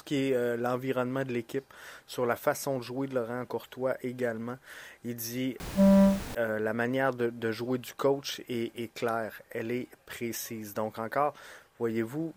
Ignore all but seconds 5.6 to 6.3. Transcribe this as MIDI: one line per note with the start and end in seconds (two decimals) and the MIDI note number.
5.76 6.13 55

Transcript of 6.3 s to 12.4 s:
euh, la manière de, jouer du coach est, claire, elle est précise. Donc encore, voyez-vous,